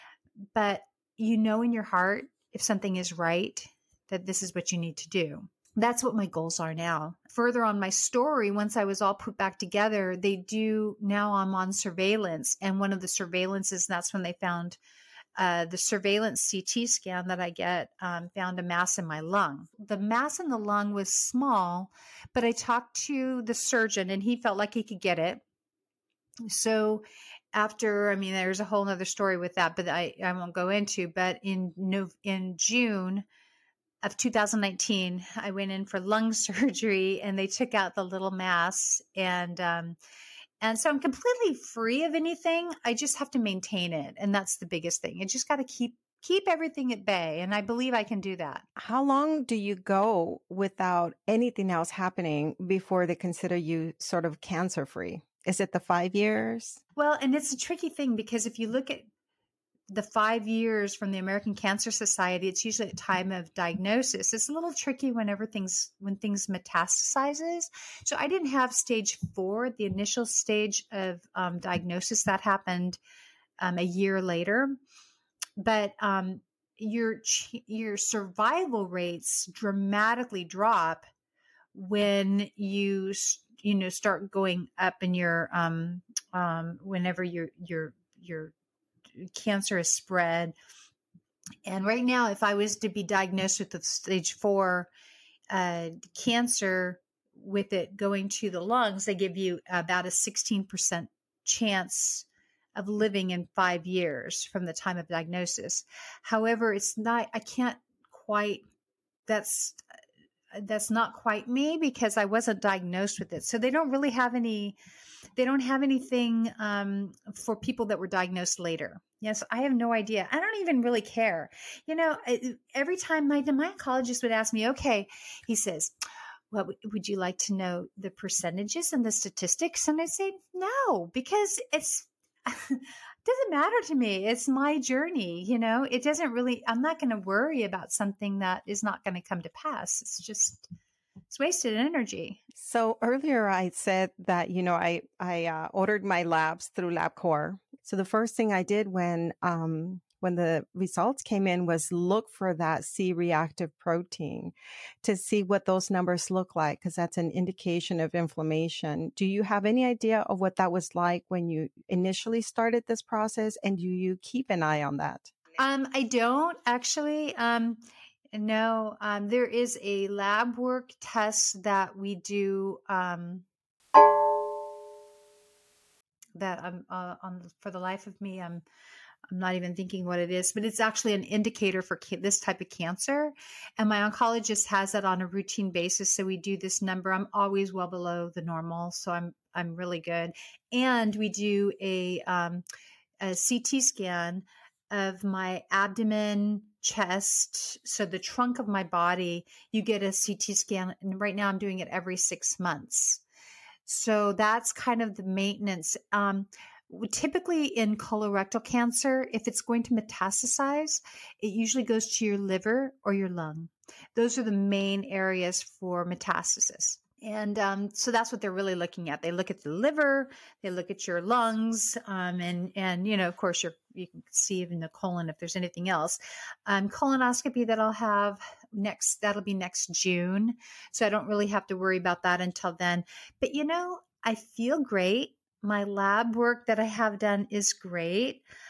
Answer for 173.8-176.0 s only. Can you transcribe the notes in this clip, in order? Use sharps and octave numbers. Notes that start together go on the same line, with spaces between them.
G#4 D5 F#5 A5 C6